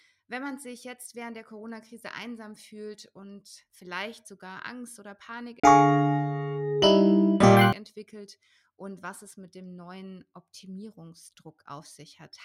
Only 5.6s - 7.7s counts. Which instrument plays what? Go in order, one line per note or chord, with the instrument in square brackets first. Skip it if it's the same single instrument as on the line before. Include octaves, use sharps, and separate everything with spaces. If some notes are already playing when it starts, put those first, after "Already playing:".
[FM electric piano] D3 G#4 A#6 [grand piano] F5 C#6
[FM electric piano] G3 D#4 E4 [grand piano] F#7
[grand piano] A#2 G3 [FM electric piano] G4 D#5
[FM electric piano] G5 C6 F#6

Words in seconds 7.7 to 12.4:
entwickelt und was es mit dem neuen Optimierungsdruck auf sich hat.